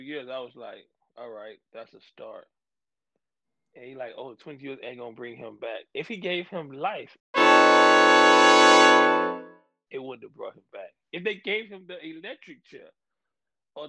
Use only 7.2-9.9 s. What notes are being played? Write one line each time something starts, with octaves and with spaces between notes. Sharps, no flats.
F3 C4 D#4 A4 B4 C#5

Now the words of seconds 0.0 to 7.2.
years, I was like, all right, that's a start. And he like, oh, 20 years ain't gonna bring him back. If he gave him life,